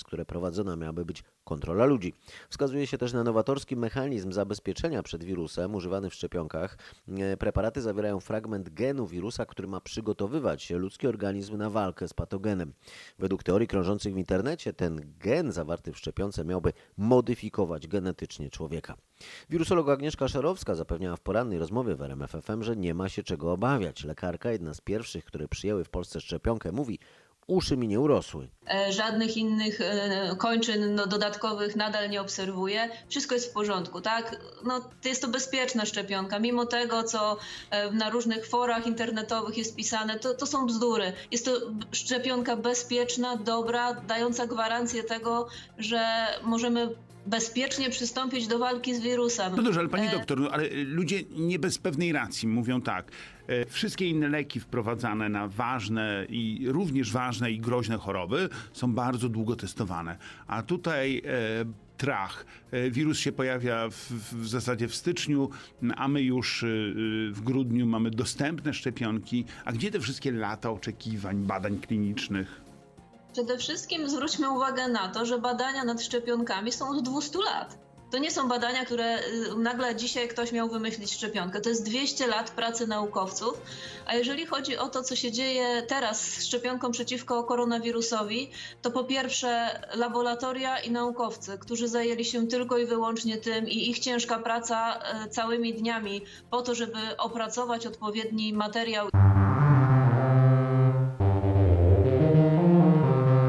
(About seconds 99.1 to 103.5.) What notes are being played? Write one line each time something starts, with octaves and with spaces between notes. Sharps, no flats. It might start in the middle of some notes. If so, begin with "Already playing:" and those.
G2
G2
C3
D3
C3
C3
A#2
C3
G2
G2
G2
F2
G2
C3
D#3
D#3
F3
D#3
C3
C3